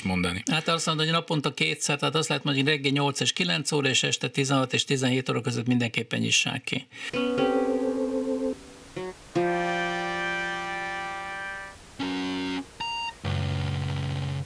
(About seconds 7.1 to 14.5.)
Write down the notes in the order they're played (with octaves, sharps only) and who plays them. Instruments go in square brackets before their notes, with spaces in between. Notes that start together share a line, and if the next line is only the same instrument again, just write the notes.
[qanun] B3 C#4
[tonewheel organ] C4 A4 C5 [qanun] C#4 G4
[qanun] F#3
[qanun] F3 [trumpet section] G3 D5 G5
[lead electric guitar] C#4 F#4 [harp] A#4 A5
[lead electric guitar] A#5
[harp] F#2 A#2 F#3 [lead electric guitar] C#3 B4